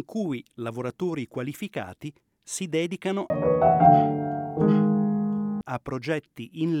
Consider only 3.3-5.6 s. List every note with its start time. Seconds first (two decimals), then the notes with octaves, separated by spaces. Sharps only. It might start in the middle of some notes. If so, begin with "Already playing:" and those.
Already playing: D3 F#3 A#3 C#5 D#5
3.42 B4 C#5
3.62 E5 F#5
3.80 D3 F#3 A3 F5 G5
4.57 D#3 G#3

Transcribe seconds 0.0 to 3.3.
cui lavoratori qualificati si dedicano